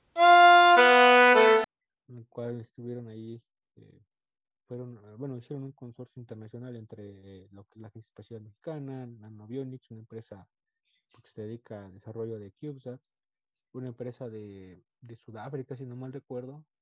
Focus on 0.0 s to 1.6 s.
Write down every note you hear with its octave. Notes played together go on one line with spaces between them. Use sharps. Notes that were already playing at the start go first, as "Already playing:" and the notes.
F4 F5
B3 B4
A3 A4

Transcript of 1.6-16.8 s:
en el cual estuvieron ahí, fueron, bueno, hicieron un consorcio internacional entre lo que es la Agencia Espacial Mexicana, Nanobionics, una empresa que se dedica al desarrollo de CubeSat, una empresa de, de Sudáfrica, si no mal recuerdo,